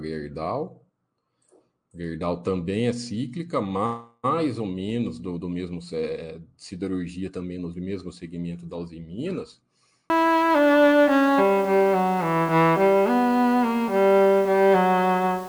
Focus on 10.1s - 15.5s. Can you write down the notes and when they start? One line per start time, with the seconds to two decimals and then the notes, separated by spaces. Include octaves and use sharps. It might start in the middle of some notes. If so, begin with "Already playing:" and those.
Already playing: E4
10.54 D4
11.10 C#4
11.38 G3
11.67 G3
11.94 F#3
12.23 E3
12.51 E3
12.79 G3
13.07 B3
13.63 A#3
13.90 G3
14.47 G3
14.74 F#3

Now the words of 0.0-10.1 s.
Gerdau. Gerdau também é cíclica, mais ou menos do, do mesmo é, siderurgia também no mesmo segmento da Uzi Minas.